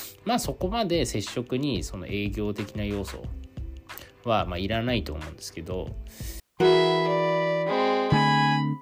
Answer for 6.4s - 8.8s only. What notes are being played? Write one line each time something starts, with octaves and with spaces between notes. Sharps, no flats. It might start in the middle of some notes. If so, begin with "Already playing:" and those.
E3 F#4 G#4 A#4 E5 B5
D5
G#3 C4
D3 A3 C4 G#5 B5